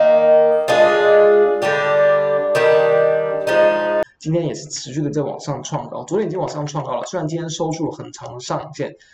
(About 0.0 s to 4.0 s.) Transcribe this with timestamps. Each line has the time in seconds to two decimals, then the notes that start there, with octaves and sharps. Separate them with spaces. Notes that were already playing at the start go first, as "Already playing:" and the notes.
Already playing: D#3 A#3 D#4
0.68 G#3 D4 F4 G#4
1.62 D3 G3 D4 G4
2.55 D#3 G3 D4
3.47 F3 G#3 D#4